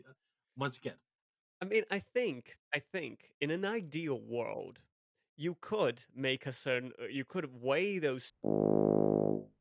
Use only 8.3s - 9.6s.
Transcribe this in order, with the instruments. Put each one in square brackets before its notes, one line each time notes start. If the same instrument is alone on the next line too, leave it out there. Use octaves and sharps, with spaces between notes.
[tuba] G#1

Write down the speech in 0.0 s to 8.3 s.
the, once again? I mean, I think, I think, in an ideal world, you could make a certain, uh, you could weigh those